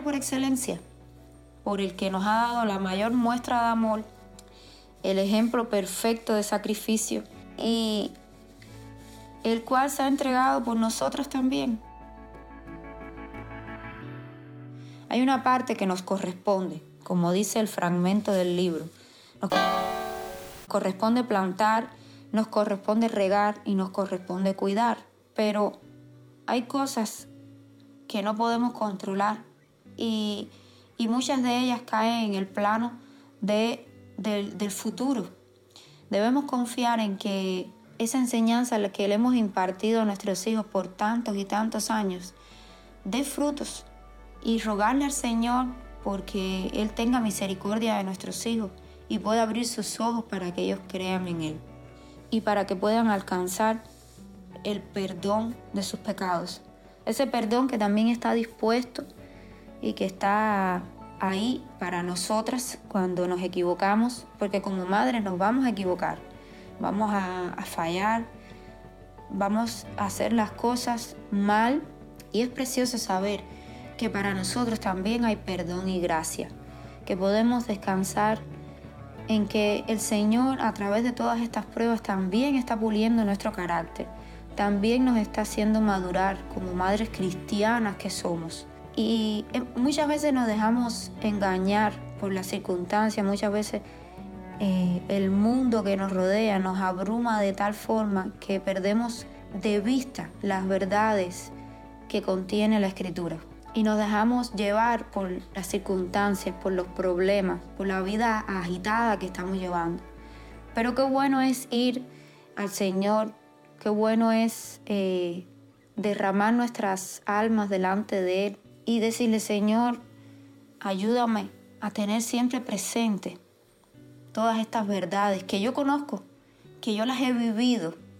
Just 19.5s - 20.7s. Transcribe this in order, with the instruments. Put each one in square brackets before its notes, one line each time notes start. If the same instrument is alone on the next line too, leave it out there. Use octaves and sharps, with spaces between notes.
[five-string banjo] F#3 A3 G4